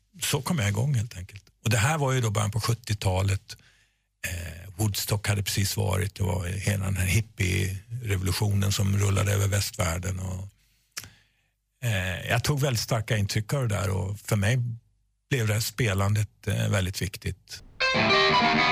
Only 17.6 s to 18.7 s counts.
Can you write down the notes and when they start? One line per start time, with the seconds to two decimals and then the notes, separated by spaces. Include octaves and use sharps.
17.82 C5
17.94 D#2 A2
18.09 G4 D#5
18.29 D#2 B5
18.42 A#3 D#4
18.54 D#2 B3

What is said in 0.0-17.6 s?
så kom jag igång helt enkelt. Och det här var ju då början på 70-talet. Eh, Woodstock hade precis varit, det var hela den här hippie-revolutionen som rullade över västvärlden. Och, eh, jag tog väldigt starka intryck av det där och för mig blev det här spelandet eh, väldigt viktigt.